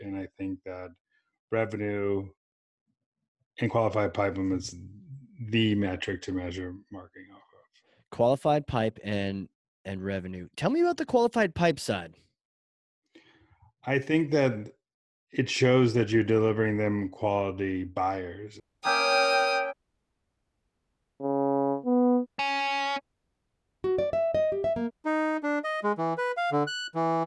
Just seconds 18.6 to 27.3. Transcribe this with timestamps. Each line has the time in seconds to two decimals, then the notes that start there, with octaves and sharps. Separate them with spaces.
18.85 A#3 C#4 A#4 E5 G5 D#6 F6
21.22 C#3
21.86 B3
22.39 C#4
23.84 F#4
23.98 D5
24.13 E5
24.35 D#5
24.52 G4
24.64 E5
24.76 A#3
25.05 D#4
25.43 D4
25.64 D#5
25.84 G#3
25.98 E3
26.18 B4
26.37 F5
26.52 D3
26.67 F#6
26.95 E3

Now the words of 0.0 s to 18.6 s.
And I think that revenue and qualified pipeline is the metric to measure marketing off of. Qualified pipe and and revenue. Tell me about the qualified pipe side. I think that it shows that you're delivering them quality buyers.